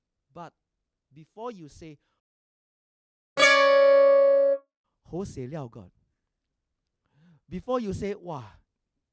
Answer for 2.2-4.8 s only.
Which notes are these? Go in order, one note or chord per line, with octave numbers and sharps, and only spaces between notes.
C#4 C#5 D5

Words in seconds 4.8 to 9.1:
oh, Ho se liao God, before you say, Wah,